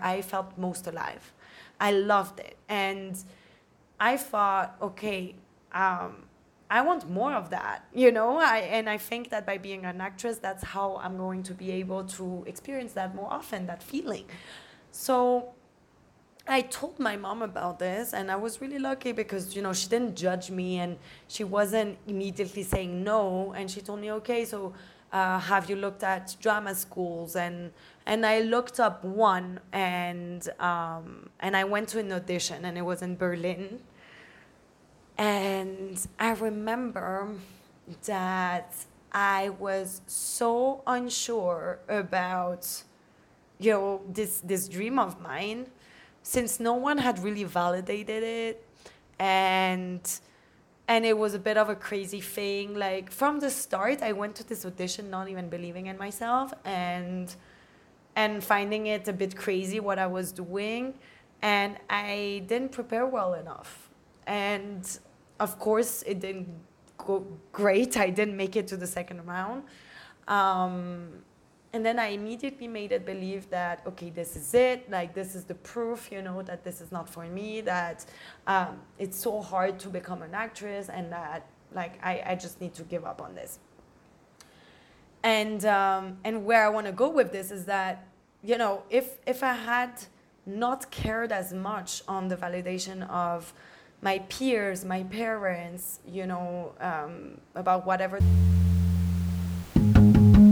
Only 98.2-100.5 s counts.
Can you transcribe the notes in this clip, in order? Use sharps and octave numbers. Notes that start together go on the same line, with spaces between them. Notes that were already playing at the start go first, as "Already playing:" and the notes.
Already playing: F2
G#2
G#2
G#2
G#3